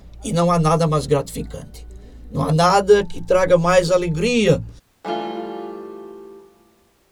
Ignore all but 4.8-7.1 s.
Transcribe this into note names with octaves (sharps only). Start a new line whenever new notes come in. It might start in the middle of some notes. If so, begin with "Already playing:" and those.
E3 G3 A3 F4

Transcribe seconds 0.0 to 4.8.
E não há nada mais gratificante. Não há nada que traga mais alegria